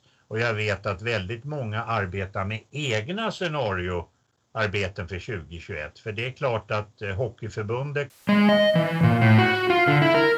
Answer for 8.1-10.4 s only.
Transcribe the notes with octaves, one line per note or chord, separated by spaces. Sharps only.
G#3
D#5
E3
A#2
A2
F#4
F4
D3
E4
A#4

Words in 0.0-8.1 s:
Och jag vet att väldigt många arbetar med egna scenarioarbeten för 2021. För det är klart att eh, Hockeyförbundet